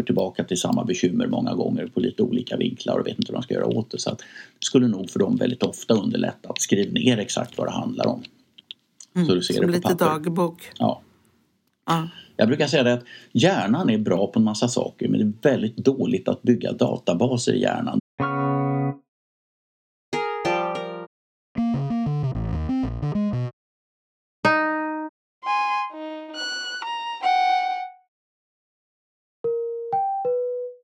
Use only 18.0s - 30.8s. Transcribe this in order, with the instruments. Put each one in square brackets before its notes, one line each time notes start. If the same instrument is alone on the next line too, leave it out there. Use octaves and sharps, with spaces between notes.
[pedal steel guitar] C#3 B3 C#6 F6
[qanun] G#4 A#4
F3 G3 G4 A5
A#4
[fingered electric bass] A#3
C#3
A#3
D3
C3
A1
D#2
C4
A#1
D3
G#3
B2
[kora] D#4
[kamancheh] G#5 C6
D#4
F#6
A#5
F#5 G5
[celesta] A#4
G5
B4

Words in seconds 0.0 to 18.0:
tillbaka till samma bekymmer många gånger på lite olika vinklar och vet inte vad de ska göra åt det. Så att det skulle nog för dem väldigt ofta underlätta att skriva ner exakt vad det handlar om. Mm, så du ser som det på lite papper. dagbok. Ja. Ah. Jag brukar säga det att hjärnan är bra på en massa saker men det är väldigt dåligt att bygga databaser i hjärnan.